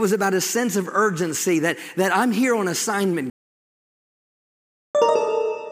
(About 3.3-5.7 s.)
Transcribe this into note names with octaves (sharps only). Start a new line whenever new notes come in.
D5
A#4
D#5
A4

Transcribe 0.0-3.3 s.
was about a sense of urgency that, that I'm here on assignment,